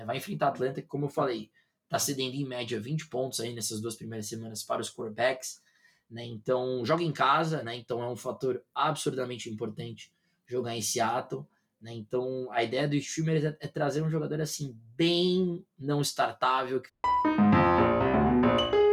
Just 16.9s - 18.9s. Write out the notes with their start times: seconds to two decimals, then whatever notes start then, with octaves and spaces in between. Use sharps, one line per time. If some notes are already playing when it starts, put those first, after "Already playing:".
17.04 B5
17.25 D#4
17.38 G#2
17.52 F2
17.78 A#1
18.00 C2
18.14 D2
18.26 B2
18.43 A#1
18.58 F#7
18.73 G#4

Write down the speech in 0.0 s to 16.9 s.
Vai enfrentar Atlanta, que, como eu falei, está cedendo em média 20 pontos aí nessas duas primeiras semanas para os quarterbacks. Né? Então, joga em casa, né? então é um fator absurdamente importante jogar em Seattle. Né? Então, a ideia do streamer é, é, trazer um jogador assim, bem não startável, que